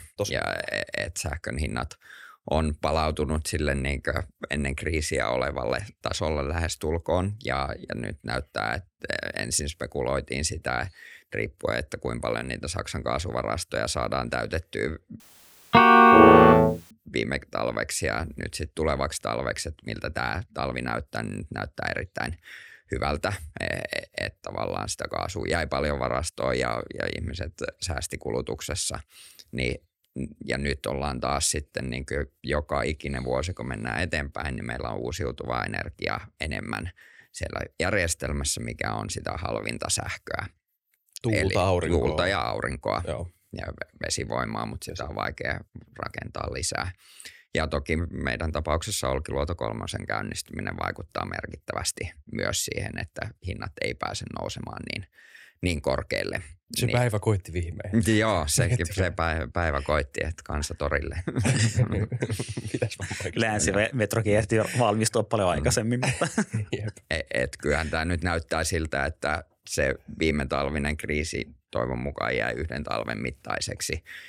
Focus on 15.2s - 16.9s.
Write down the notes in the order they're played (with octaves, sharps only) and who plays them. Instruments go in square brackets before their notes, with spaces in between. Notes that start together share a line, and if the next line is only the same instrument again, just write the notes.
[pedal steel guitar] A#3 F#4 G4
[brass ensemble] E2 A2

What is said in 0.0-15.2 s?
Tosi. Ja e, että sähkön hinnat– on palautunut sille niin ennen kriisiä olevalle tasolle lähestulkoon. Ja, ja nyt näyttää, että ensin spekuloitiin sitä riippuen, että kuinka paljon niitä Saksan kaasuvarastoja saadaan täytettyä